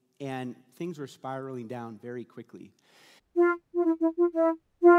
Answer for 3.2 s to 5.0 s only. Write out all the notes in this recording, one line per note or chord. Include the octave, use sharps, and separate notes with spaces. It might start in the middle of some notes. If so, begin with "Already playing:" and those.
F4
F4
E4
E4
F4
E4
F4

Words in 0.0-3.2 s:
and things were spiraling down very quickly.